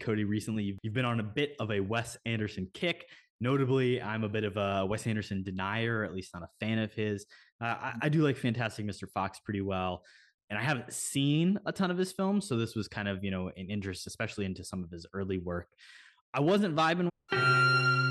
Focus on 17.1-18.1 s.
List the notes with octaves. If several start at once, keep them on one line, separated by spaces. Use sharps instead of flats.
C3 F#4 G4 F6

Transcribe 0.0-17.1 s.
Cody, recently you've been on a bit of a Wes Anderson kick. Notably, I'm a bit of a Wes Anderson denier, at least not a fan of his. Uh, I, I do like Fantastic Mr. Fox pretty well, and I haven't seen a ton of his films, so this was kind of you know an interest, especially into some of his early work. I wasn't vibing